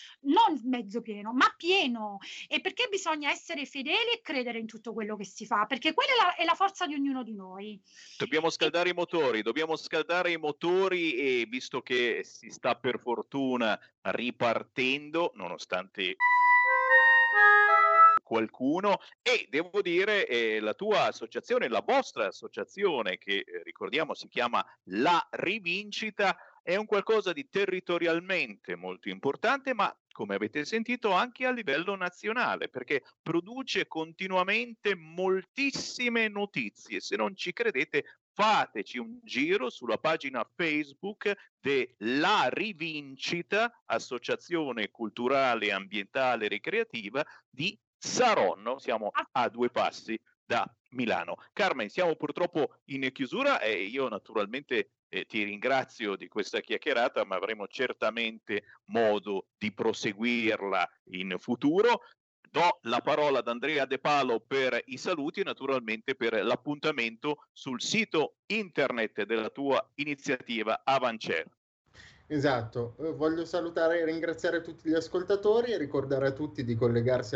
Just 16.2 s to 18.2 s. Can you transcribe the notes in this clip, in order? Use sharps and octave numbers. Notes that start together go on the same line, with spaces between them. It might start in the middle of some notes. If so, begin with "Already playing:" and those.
B5
C5
A#5
G#4
E5
E6